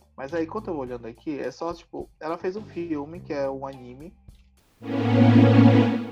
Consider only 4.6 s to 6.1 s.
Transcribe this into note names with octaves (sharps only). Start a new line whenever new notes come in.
A2 A#3 B3 C#4